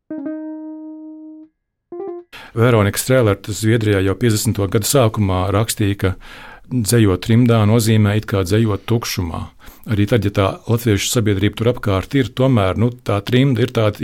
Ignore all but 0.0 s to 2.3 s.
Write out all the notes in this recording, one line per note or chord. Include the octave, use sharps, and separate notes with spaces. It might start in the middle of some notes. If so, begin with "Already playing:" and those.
D#4
C#4
D#4
F4
G4
F4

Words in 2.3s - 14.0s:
Veronika Strēlere Zviedrijā jau 50. gada sākumā rakstīja, ka dzējot trimdā nozīmē it kā dzējot tukšumā. Arī tad, ja tā latviešu sabiedrība tur apkārt ir, tomēr nu, tā trimda ir tāda